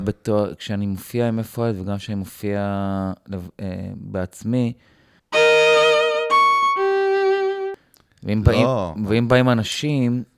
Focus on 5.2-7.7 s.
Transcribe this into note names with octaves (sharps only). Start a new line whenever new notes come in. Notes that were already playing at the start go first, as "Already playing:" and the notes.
A#4 D#5
C#6
G4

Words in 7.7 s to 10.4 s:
ואם, לא. באים, ואם באים אנשים,